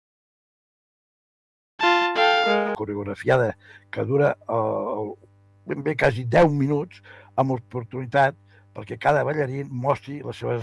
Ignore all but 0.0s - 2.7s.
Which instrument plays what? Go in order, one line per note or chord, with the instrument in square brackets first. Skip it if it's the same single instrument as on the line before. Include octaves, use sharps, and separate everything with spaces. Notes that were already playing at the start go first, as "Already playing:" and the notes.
[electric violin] F4 A5
[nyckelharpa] A4 G5 [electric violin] F5
[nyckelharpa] G#3 A#4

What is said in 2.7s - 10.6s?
coreografiada que dura eh, ben bé quasi 10 minuts amb oportunitat perquè cada ballarín mostri les seves